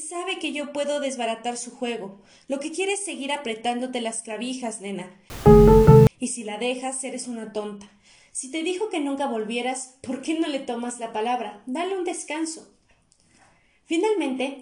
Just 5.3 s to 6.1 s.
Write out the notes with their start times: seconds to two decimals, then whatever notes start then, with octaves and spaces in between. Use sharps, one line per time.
5.46 F#1 F#2 D#3 A3 G#4
5.67 A4
5.87 C3 D#3 G#3 A4